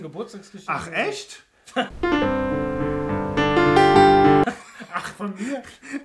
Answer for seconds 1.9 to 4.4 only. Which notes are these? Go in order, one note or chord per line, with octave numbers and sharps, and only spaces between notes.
F4
D4
G2 C4
D3
D3
G2
D3 D4
F4
D3
G4
G2 G4
D3